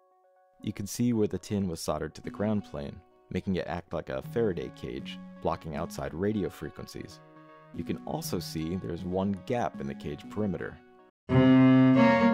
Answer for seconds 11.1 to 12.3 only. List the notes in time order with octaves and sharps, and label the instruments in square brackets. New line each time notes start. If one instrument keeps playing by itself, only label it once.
[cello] C3
A#3 C#5